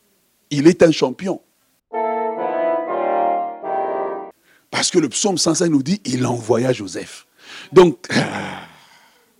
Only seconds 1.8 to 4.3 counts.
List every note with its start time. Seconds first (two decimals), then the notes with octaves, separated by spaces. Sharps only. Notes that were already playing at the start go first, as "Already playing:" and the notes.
1.93 A#3 E4 A4
2.36 D#3 F3 B3 E4
2.87 D#3 G3 A#3 C#4 D#4 F4
3.62 A#1 F2 D#3 G3 E4 G4